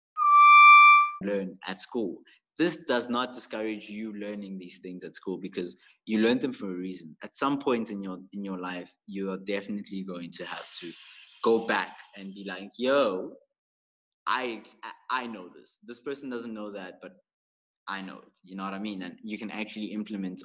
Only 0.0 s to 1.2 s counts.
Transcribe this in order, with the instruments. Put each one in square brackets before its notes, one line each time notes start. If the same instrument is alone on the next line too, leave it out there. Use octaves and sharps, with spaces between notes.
[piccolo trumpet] D6